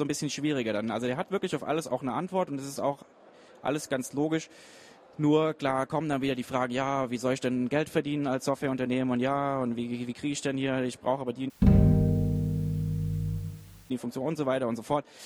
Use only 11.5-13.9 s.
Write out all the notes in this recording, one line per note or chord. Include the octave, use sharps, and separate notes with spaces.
G1 D#3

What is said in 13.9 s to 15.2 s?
die Funktion und so weiter und so fort.